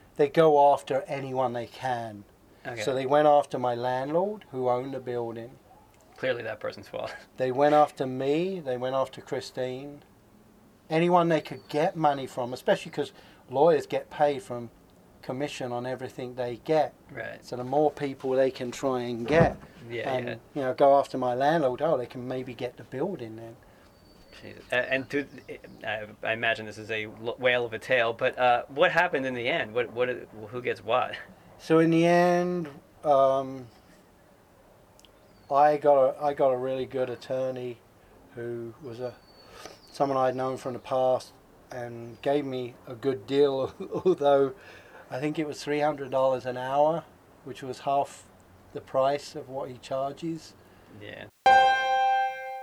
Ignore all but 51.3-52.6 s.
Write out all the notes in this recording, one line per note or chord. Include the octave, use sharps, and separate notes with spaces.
C5 G5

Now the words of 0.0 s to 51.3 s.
they go after anyone they can. okay, So they went after my landlord who owned the building. clearly that person's fault. They went after me. They went after Christine. Anyone they could get money from, especially because lawyers get paid from commission on everything they get. right. So the more people they can try and get, Yeah. and yeah. you know, go after my landlord. Oh, they can maybe get the building then. Jesus. And to, I, I imagine this is a whale of a tale, but uh, what happened in the end? What what who gets what? So in the end, um, I got a I got a really good attorney, who was a someone I'd known from the past, and gave me a good deal. Although I think it was three hundred dollars an hour, which was half the price of what he charges. Yeah.